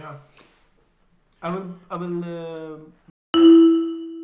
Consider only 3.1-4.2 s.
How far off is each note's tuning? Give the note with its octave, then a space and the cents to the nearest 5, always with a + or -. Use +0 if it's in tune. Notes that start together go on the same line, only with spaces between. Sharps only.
E4 +0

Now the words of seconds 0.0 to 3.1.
yeah. I will i will uh,